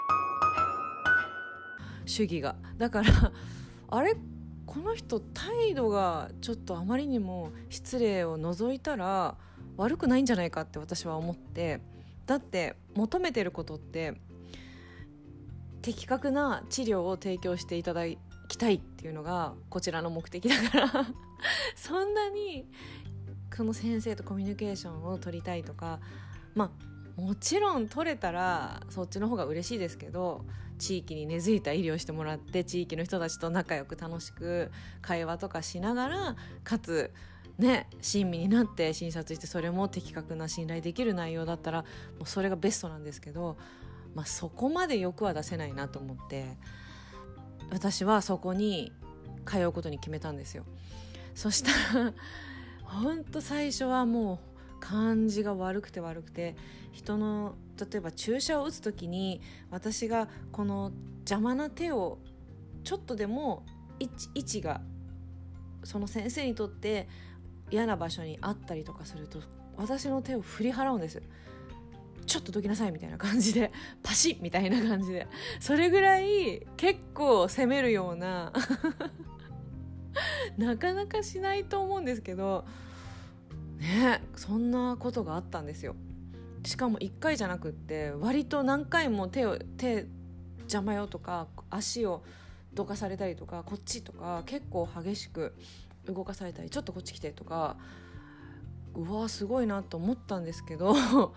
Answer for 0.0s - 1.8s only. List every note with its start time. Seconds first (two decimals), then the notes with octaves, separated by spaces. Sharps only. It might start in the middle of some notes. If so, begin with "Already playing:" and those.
Already playing: C#6
0.09 D#6
0.42 D#6
0.57 E6
1.06 F#6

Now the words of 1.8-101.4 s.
主義が。だからあれこの人態度がちょっとあまりにも失礼を除いたら悪くないんじゃないかって私は思って。だって求めてることって的確な治療を提供していただいきたいっていうのがこちらの目的だから。そんなにこの先生とコミュニケーションを取りたいとか。まあもちろん取れたらそっちの方が嬉しいですけど地域に根付いた医療してもらって地域の人たちと仲良く楽しく会話とかしながらかつね親身になって診察してそれも的確な信頼できる内容だったらもうそれがベストなんですけど、まあ、そこまで欲は出せないなと思って。私はそこに通うことに決めたんですよ。そしたら本当最初はもう感じが悪くて悪くて人の例えば注射を打つ時に私がこの邪魔な手をちょっとでも位置がその先生にとって嫌な場所にあったりとかすると私の手を振り払うんですちょっとどきなさいみたいな感じでパシッみたいな感じで。それぐらい結構攻めるようななかなかしないと思うんですけどねそんなことがあったんですよ。しかも1回じゃなくって割と何回も手を手 邪魔よとか足をどかされたりとかこっちとか結構激しく動かされたりちょっとこっち来てとかうわすごいなと思ったんですけど